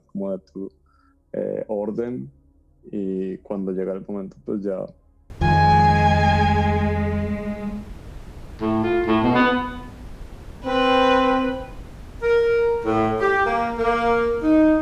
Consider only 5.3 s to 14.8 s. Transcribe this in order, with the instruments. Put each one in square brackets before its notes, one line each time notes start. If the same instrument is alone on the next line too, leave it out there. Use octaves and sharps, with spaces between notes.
[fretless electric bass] F2 D#3 F3 [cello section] G#3 [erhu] G#5
[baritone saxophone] A2
F4
A2
B2
B3
[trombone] C4 [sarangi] B4
[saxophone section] A#4
A2
G4
A#3
A#3
D#4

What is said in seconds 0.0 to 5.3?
Como de tu eh, orden y cuando llega el momento pues ya